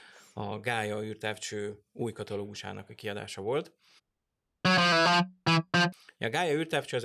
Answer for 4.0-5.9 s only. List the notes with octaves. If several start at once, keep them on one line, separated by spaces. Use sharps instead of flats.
F#3
F3
E3
F3
E3
F3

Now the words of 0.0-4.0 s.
a Gája űrtávcső új katalógusának a kiadása volt.